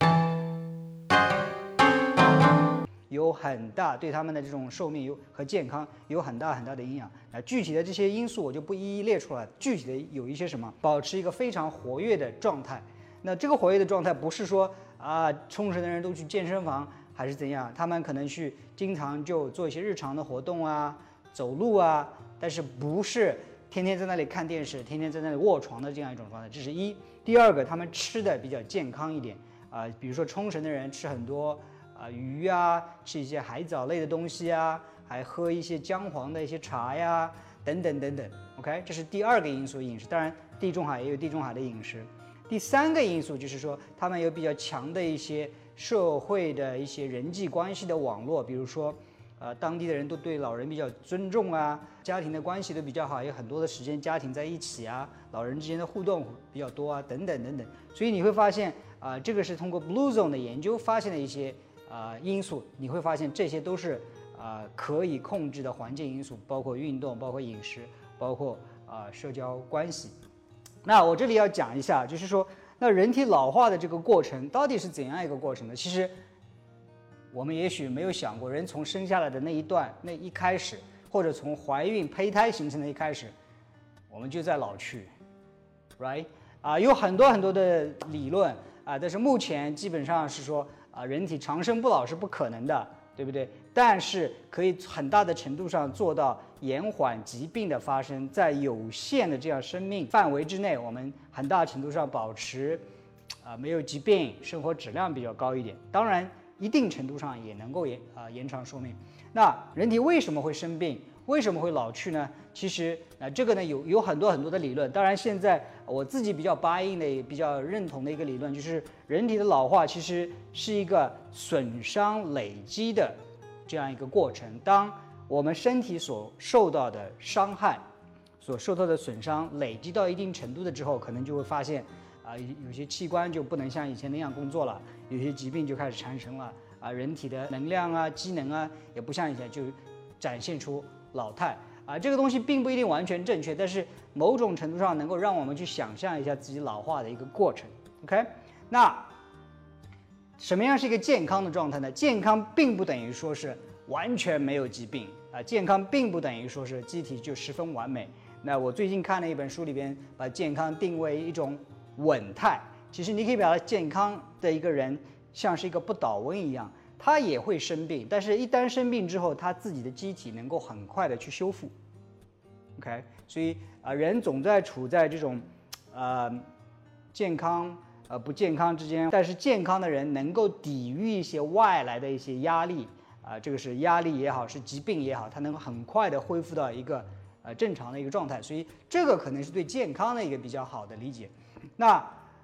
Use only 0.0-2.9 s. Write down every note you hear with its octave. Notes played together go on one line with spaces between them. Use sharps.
E3 A5
F#4 G#4 C5 D#5
G3
C4 C#4 G#4 A4 C5 C#5
D#3 F#3 A3 A#3 C4
E3 C4 D4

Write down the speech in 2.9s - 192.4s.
有很大对他们的这种寿命有和健康有很大很大的影响。那具体的这些因素我就不一一列出来，具体的有一些什么，保持一个非常活跃的状态。那这个活跃的状态不是说啊，冲绳的人都去健身房还是怎样？他们可能去经常就做一些日常的活动啊，走路啊，但是不是天天在那里看电视，天天在那里卧床的这样一种状态。这是一。第二个，他们吃的比较健康一点啊，比如说冲绳的人吃很多啊鱼啊，吃一些海藻类的东西啊，还喝一些姜黄的一些茶呀，等等等等。OK，这是第二个因素饮食。当然，地中海也有地中海的饮食。第三个因素就是说，他们有比较强的一些社会的一些人际关系的网络，比如说，呃，当地的人都对老人比较尊重啊，家庭的关系都比较好，有很多的时间家庭在一起啊，老人之间的互动比较多啊，等等等等。所以你会发现啊，这个是通过 Blue Zone 的研究发现的一些 啊因素，你会发现这些都是啊可以控制的环境因素，包括运动，包括饮食，包括啊社交关系。那我这里要讲一下，就是说，那人体老化的这个过程到底是怎样一个过程呢？其实。我们也许没有想过，人从生下来的那一段、那一开始，或者从怀孕、胚胎形成的一开始，我们就在老去，right？啊，有很多很多的理论啊，但是目前基本上是说啊，人体长生不老是不可能的，对不对？但是可以很大的程度上做到延缓疾病的发生，在有限的这样生命范围之内，我们很大程度上保持啊没有疾病，生活质量比较高一点。当然。一定程度上也能够延啊延长寿命。那人体为什么会生病？为什么会老去呢？其实啊，这个呢有有很多很多的理论。当然，现在我自己比较八印的、也比较认同的一个理论，就是人体的老化其实是一个损伤累积的这样一个过程。当我们身体所受到的伤害、所受到的损伤累积到一定程度的之后，可能就会发现。啊，有些器官就不能像以前那样工作了，有些疾病就开始产生了啊，人体的能量啊、机能啊，也不像以前就展现出老态啊。这个东西并不一定完全正确，但是某种程度上能够让我们去想象一下自己老化的一个过程。OK，那什么样是一个健康的状态呢？健康并不等于说是完全没有疾病啊，健康并不等于说是机体就十分完美。那我最近看了一本书，里边把健康定为一种。稳态，其实你可以把它健康的一个人，像是一个不倒翁一样，他也会生病，但是一旦生病之后，他自己的机体能够很快的去修复。OK，所以啊，人总在处在这种，呃，健康呃不健康之间，但是健康的人能够抵御一些外来的一些压力啊，这个是压力也好，是疾病也好，他能够很快的恢复到一个呃正常的一个状态，所以这个可能是对健康的一个比较好的理解。那